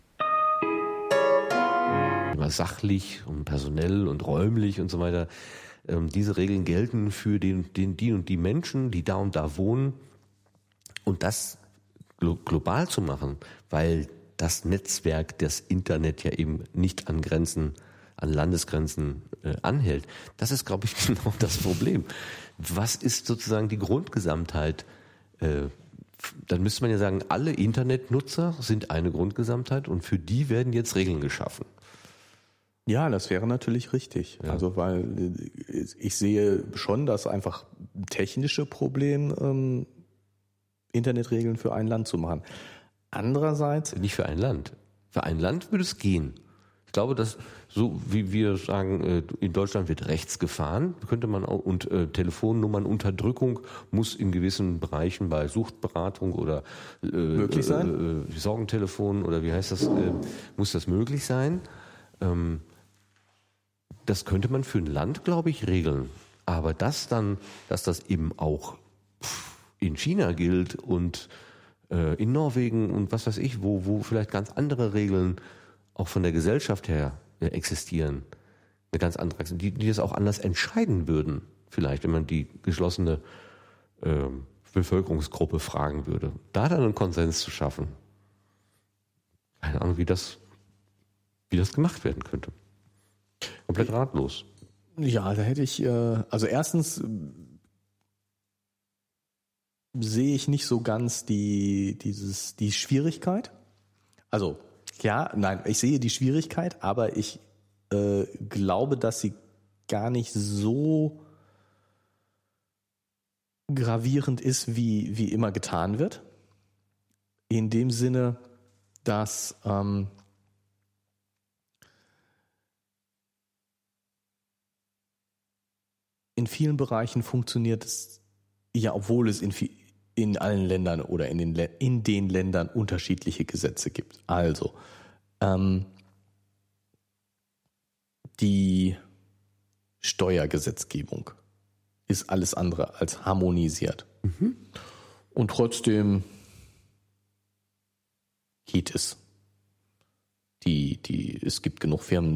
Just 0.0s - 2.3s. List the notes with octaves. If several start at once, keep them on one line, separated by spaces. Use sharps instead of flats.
D#5 D#6
E4 G#4
G3 C#5
B3 F4
G2 C#3